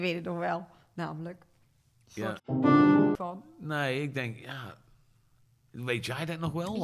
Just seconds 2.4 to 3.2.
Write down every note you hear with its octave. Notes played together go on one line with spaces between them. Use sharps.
C3 D#3
D3 F3 D4
D#3 G3
F3 G#3